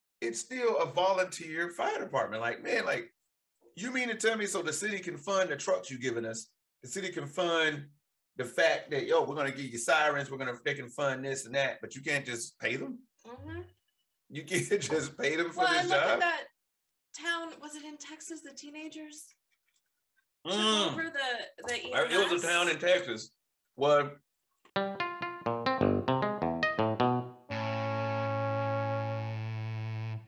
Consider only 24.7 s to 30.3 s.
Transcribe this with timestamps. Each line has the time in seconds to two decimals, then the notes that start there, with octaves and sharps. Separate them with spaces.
24.76 G3
25.00 F4
25.22 F4
25.46 A#2
25.66 C4
25.81 G1
26.08 C3
26.22 G#3
26.42 E2
26.63 D#5
26.79 A2
27.00 B2
27.51 A2 C#4